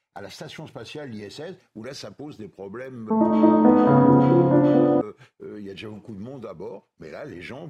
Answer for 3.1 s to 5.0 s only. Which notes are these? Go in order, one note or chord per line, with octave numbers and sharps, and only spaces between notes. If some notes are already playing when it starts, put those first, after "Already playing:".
Already playing: A3
D#4
D#4
B3
C#3
F3
F3
D4
B3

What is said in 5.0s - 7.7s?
Euh, euh, il y a déjà beaucoup de monde à bord, mais là, les gens